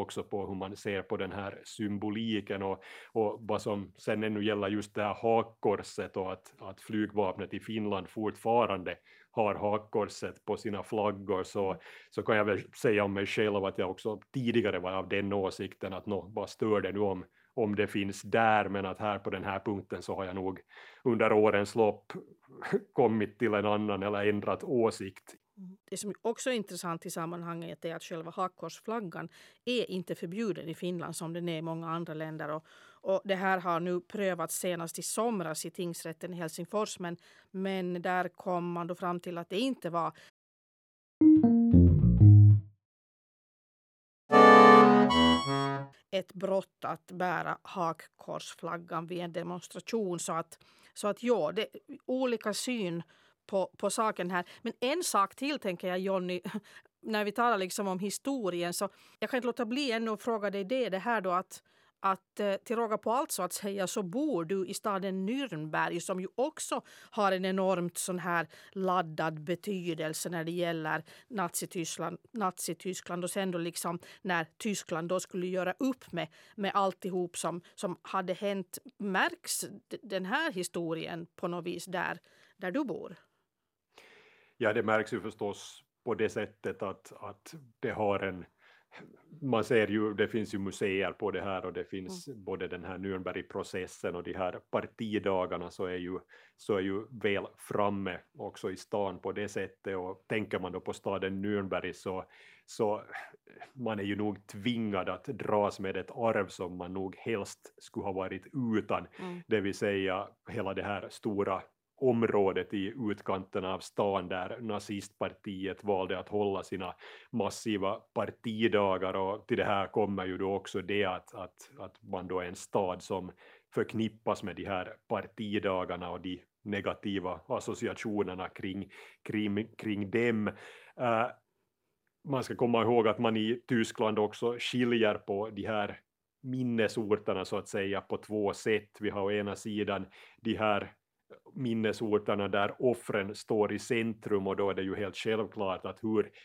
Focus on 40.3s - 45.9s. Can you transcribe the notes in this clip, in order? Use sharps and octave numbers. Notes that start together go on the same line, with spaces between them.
D#4
A#3
F2
G1
A#1
G#2
C#3 G#3 B3 A4 D5
E2 B5 C#6
C#3